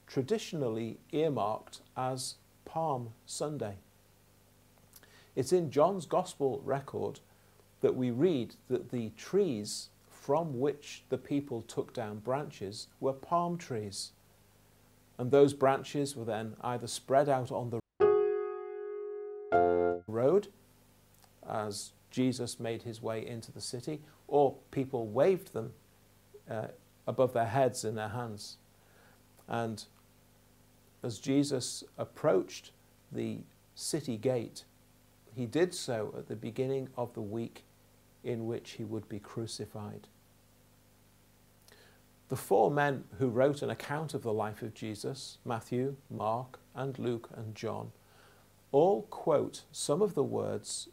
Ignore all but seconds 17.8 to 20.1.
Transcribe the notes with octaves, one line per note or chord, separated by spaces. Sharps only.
F#4 G#4
F2 F5